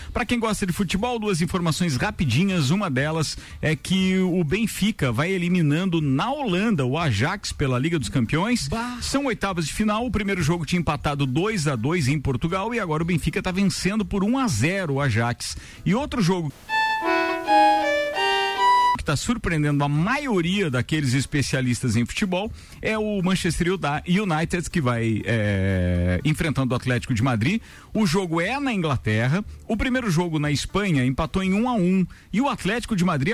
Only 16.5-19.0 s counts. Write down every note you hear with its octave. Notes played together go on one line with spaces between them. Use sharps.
A5
E4 F#4
D#4 G#5
D5
G4 A#5
B5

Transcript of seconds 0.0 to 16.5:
Para quem gosta de futebol, duas informações rapidinhas. Uma delas é que o Benfica vai eliminando na Holanda o Ajax pela Liga dos Campeões. São oitavas de final. O primeiro jogo tinha empatado 2 a 2 em Portugal e agora o Benfica está vencendo por 1 a 0 o Ajax. E outro jogo